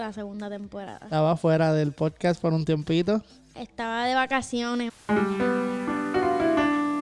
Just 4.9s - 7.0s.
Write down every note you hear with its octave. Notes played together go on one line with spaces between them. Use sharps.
G#3
G3
B3
D4
F#4
F4
E4
D4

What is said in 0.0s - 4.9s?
la segunda temporada. Estaba fuera del podcast por un tiempito, Estaba de vacaciones,